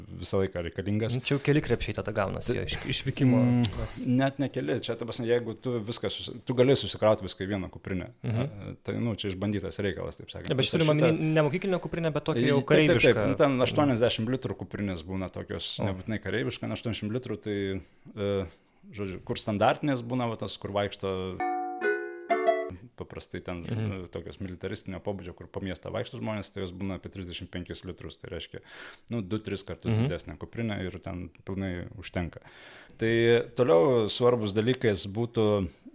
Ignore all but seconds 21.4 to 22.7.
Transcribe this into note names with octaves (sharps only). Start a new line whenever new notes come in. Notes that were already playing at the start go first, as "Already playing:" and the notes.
Already playing: D4 F4 A#4 F#5
F4 G#4 B4
D4 F#4 A4 F5
E5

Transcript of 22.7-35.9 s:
paprastai ten mhm. tokios militaristinio pobūdžio, kur po miestą vaikšto žmonės, tai jos būna apie 35 litrus, tai reiškia, nu, 2-3 kartus mhm. didesnė kuprinė ir ten pilnai užtenka. Tai toliau svarbus dalykas būtų e,